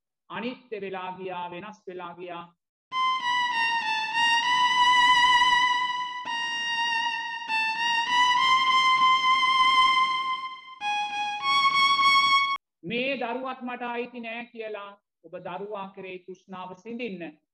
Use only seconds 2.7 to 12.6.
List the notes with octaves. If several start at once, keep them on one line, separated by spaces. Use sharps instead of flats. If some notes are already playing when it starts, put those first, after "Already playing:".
C6
B5
A#5
A5
A#5
B5
A#5
A5
A#5
B5
C6
C6
C6
G#5
G#5
C#6
C#6
C#6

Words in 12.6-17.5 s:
මේ දරුවත් මට අයිති නෑ කියලා ඔබ දරුවා කරේ තුෂ්නාව සිඳින්න.